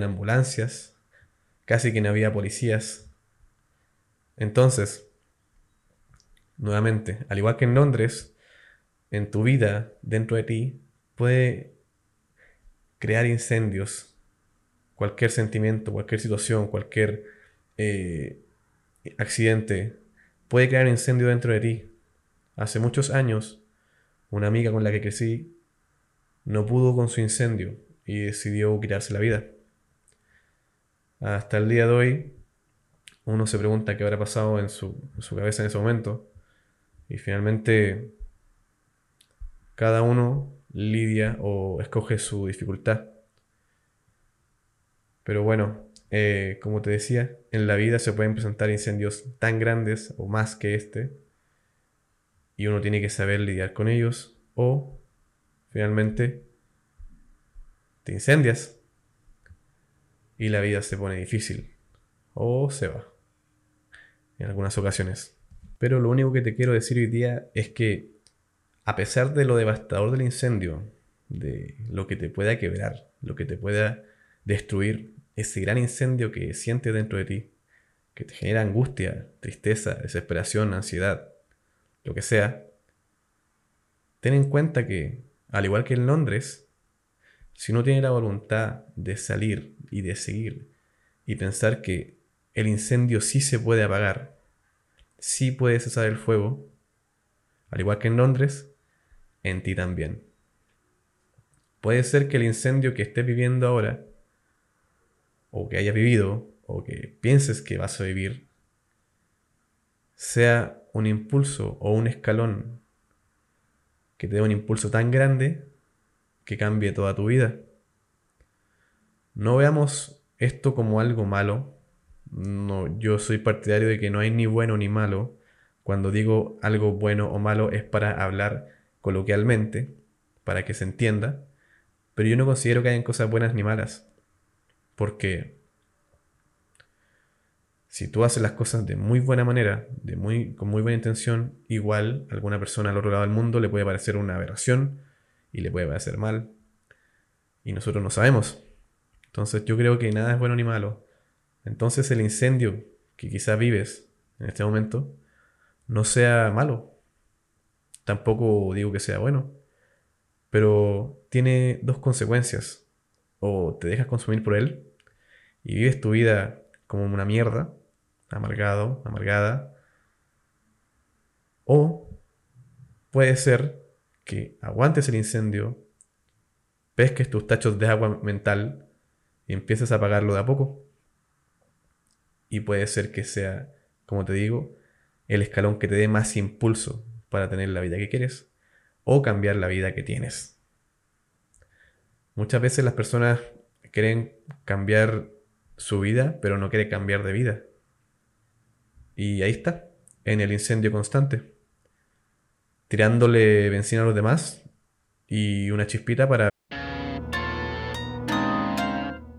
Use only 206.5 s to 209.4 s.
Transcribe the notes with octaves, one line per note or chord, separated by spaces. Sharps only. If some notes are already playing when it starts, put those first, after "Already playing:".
A#1 D#2 C#3 B3
F4 A4 C#5
A#5
C#3 G#3 C4 D4 D#4 D#6
C5 F5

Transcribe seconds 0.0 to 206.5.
ambulancias, casi que no había policías. Entonces, nuevamente, al igual que en Londres, en tu vida, dentro de ti, puede crear incendios. Cualquier sentimiento, cualquier situación, cualquier eh, accidente puede crear incendio dentro de ti. Hace muchos años, una amiga con la que crecí no pudo con su incendio y decidió quitarse la vida. Hasta el día de hoy, uno se pregunta qué habrá pasado en su, cabeza en ese momento. Y finalmente, cada uno lidia o escoge su dificultad. Pero bueno, eh, como te decía, en la vida se pueden presentar incendios tan grandes o más que este y uno tiene que saber lidiar con ellos o finalmente te incendias y la vida se pone difícil o se va en algunas ocasiones. Pero lo único que te quiero decir hoy día es que a pesar de lo devastador del incendio, de lo que te pueda quebrar, lo que te pueda destruir, ese gran incendio que sientes dentro de ti, que te genera angustia, tristeza, desesperación, ansiedad, lo que sea, ten en cuenta que, al igual que en Londres, si uno tiene la voluntad de salir y de seguir y pensar que el incendio sí se puede apagar, sí puede cesar el fuego, al igual que en Londres, en ti también. Puede ser que el incendio que estés viviendo ahora, o que hayas vivido, o que pienses que vas a vivir, sea un impulso o un escalón que te dé un impulso tan grande que cambie toda tu vida. No veamos esto como algo malo. No, yo soy partidario de que no hay ni bueno ni malo. Cuando digo algo bueno o malo es para hablar coloquialmente, para que se entienda. Pero yo no considero que hayan cosas buenas ni malas. Porque si tú haces las cosas de muy buena manera, de muy, con muy buena intención, igual alguna persona al otro lado del mundo le puede parecer una aberración y le puede parecer mal. Y nosotros no sabemos. Entonces yo creo que nada es bueno ni malo. Entonces el incendio que quizás vives en este momento no sea malo. Tampoco digo que sea bueno. Pero tiene dos consecuencias. O te dejas consumir por él y vives tu vida como una mierda amargado, amargada. O puede ser que aguantes el incendio, pesques tus tachos de agua mental y empieces a apagarlo de a poco. Y puede ser que sea, como te digo, el escalón que te dé más impulso para tener la vida que quieres o cambiar la vida que tienes. Muchas veces las personas quieren cambiar su vida, pero no quieren cambiar de vida. Y ahí está, en el incendio constante. Tirándole benzina a los demás y una chispita para